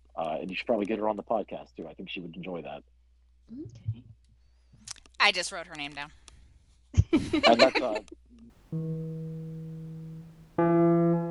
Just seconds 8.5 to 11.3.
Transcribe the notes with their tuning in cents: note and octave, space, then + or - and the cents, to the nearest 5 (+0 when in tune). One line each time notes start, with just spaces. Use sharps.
E3 -45
E3 +45